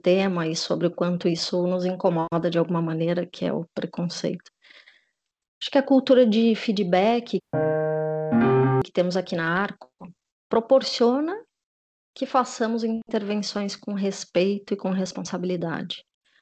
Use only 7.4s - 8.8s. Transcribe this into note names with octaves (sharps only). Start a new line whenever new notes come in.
D#3
A#2
C3
C3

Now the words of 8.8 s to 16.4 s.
que temos aqui na Arco proporciona que façamos intervenções com respeito e com responsabilidade